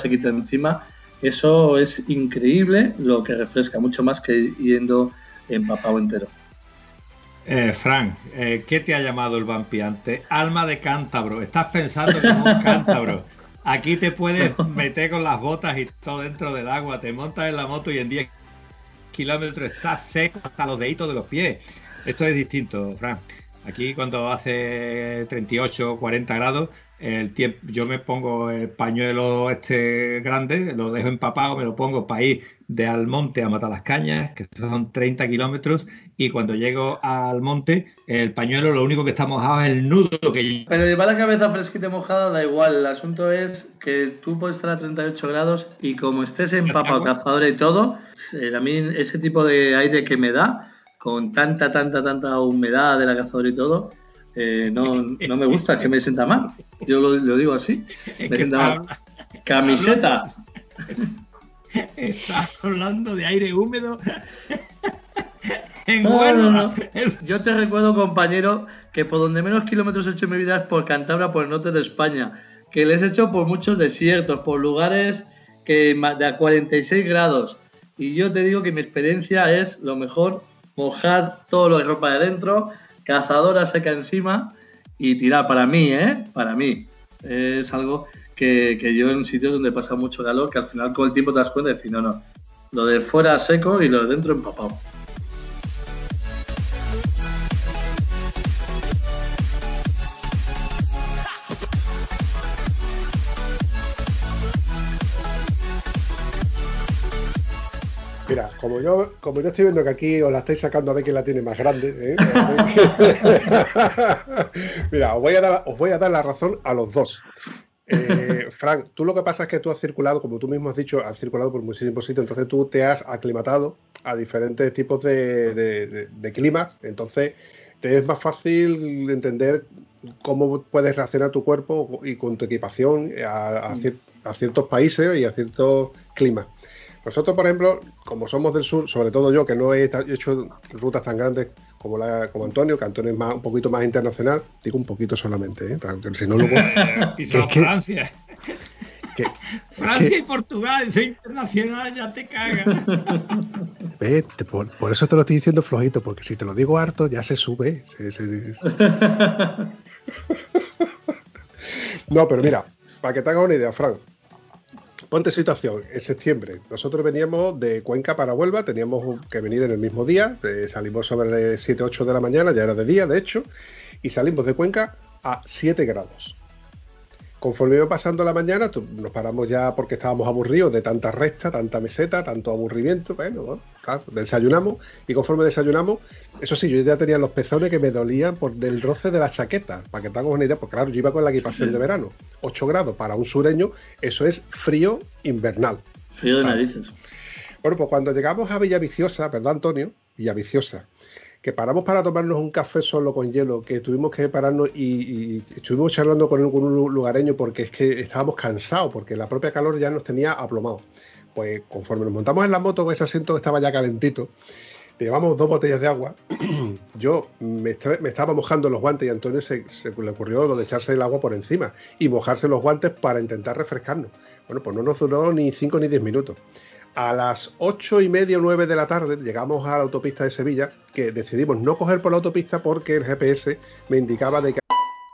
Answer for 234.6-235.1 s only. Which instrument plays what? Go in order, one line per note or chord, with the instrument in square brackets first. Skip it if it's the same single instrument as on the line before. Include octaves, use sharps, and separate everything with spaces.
[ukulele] B5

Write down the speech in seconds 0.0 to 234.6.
se quita encima. Eso es increíble lo que refresca, mucho más que yendo empapado entero. Eh, Frank, eh, ¿qué te ha llamado el vampiante? Alma de cántabro. Estás pensando como un cántabro. Aquí te puedes meter con las botas y todo dentro del agua. Te montas en la moto y en 10 kilómetros estás seco hasta los deditos de los pies. Esto es distinto, Frank. Aquí cuando hace 38 o 40 grados, el tiempo, yo me pongo el pañuelo este grande, lo dejo empapado, me lo pongo para ir de al monte a matar las cañas, que son 30 kilómetros, y cuando llego al monte, el pañuelo lo único que está mojado es el nudo que Pero llevar la cabeza fresquita y mojada da igual. El asunto es que tú puedes estar a 38 grados y como estés empapado, agua? cazadora y todo, eh, a mí ese tipo de aire que me da, con tanta, tanta, tanta humedad de la cazadora y todo, eh, no, no me gusta, que me sienta mal. Yo lo, lo digo así. Me sienta mal. Camiseta. Estás hablando de aire húmedo en No. Yo te recuerdo, compañero, que por donde menos kilómetros he hecho en mi vida es por Cantabria, por el norte de España. Que les he hecho por muchos desiertos, por lugares que de a 46 grados. Y yo te digo que mi experiencia es lo mejor mojar todo lo de ropa de dentro, cazadora seca encima y tirar. Para mí, ¿eh? Para mí. Es algo que, que yo en un sitio donde pasa mucho calor, que al final con el tiempo te das cuenta y decir, no, no. Lo de fuera seco y lo de dentro empapado. Mira, como yo, como yo estoy viendo que aquí os la estáis sacando a ver quién la tiene más grande, ¿eh? mira, os voy, a dar, os voy a dar la razón a los dos. Eh, Frank, tú lo que pasa es que tú has circulado, como tú mismo has dicho, has circulado por muchísimos sitios, entonces tú te has aclimatado a diferentes tipos de, climas, entonces te es más fácil entender cómo puedes reaccionar tu cuerpo y con tu equipación a, a ciertos países y a ciertos climas. Nosotros, por ejemplo, como somos del sur, sobre todo yo, que no he hecho rutas tan grandes como la como Antonio, que Antonio es más, un poquito más internacional, digo un poquito solamente, ¿eh? porque si no luego... Francia. Francia y Portugal, soy internacional, ya te cagas. Vete, por, eso te lo estoy diciendo flojito, porque si te lo digo harto, ya se sube. no, pero mira, para que te hagas una idea, Frank, Ponte situación, en septiembre, nosotros veníamos de Cuenca para Huelva, teníamos que venir en el mismo día, eh, salimos sobre 7, 8 de la mañana, ya era de día, de hecho, y salimos de Cuenca a 7 grados. Conforme iba pasando la mañana, nos paramos ya porque estábamos aburridos de tanta recta, tanta meseta, tanto aburrimiento. Bueno, claro, desayunamos y conforme desayunamos, eso sí, yo ya tenía los pezones que me dolían por del roce de la chaqueta, para que te una idea, porque claro, yo iba con la equipación de verano. 8 grados para un sureño, eso es frío invernal. Frío de narices. Bueno, pues cuando llegamos a Villaviciosa, ¿verdad, Antonio? Villaviciosa que paramos para tomarnos un café solo con hielo, que tuvimos que pararnos y, estuvimos charlando con, un lugareño porque es que estábamos cansados, porque la propia calor ya nos tenía aplomado. Pues conforme nos montamos en la moto con ese asiento que estaba ya calentito, llevamos dos botellas de agua. Yo me, estaba mojando los guantes y Antonio se, le ocurrió lo de echarse el agua por encima y mojarse los guantes para intentar refrescarnos. Bueno, pues no nos duró ni cinco ni diez minutos. A las ocho y media o nueve de la tarde llegamos a la autopista de Sevilla, que decidimos no coger por la autopista porque el GPS me indicaba de que